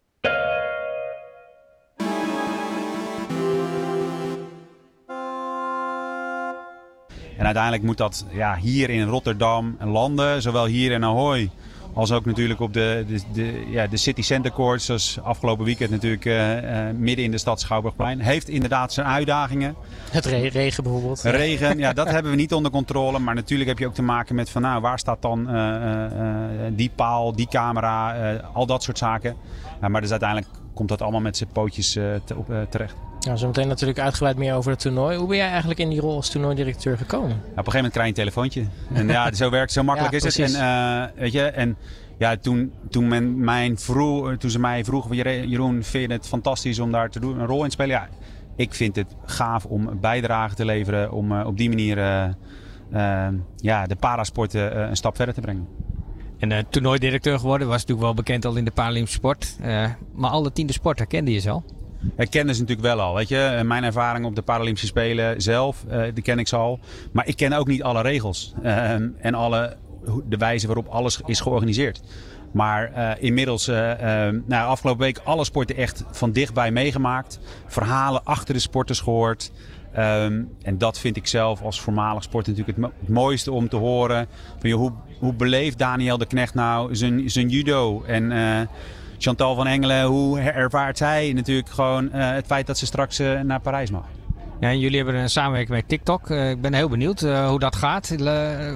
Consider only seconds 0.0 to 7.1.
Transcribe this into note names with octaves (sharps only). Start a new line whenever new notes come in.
B4 C#5 D#5 F5 F6
G3 A3 C#4 D#4 E4 G#5
E3 C4 F4 G4
C4 F4 F5